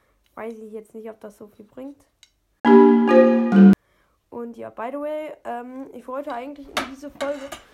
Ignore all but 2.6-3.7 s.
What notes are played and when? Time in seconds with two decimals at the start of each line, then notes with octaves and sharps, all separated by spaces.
2.65 A#3 D4 G4
3.08 A#3 F4 C5
3.52 G3 D4 F4 A4